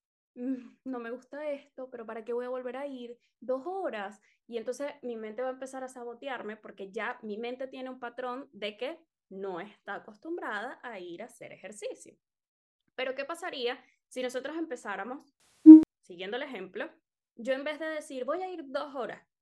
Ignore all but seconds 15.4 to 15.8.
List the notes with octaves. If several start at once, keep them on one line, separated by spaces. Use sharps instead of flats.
D#4